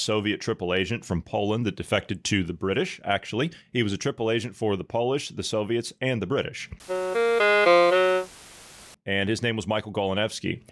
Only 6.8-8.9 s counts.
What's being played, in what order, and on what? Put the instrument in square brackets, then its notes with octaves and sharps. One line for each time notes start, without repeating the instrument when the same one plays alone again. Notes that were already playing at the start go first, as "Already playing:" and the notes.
[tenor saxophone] F#3
A#3
G#3
F3
F#3